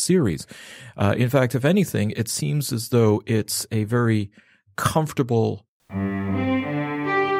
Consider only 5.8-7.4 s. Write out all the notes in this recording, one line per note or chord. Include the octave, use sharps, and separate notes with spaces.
G2
C4
D3
G4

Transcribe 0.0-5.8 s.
series. in fact, if anything, it seems as though it's a very comfortable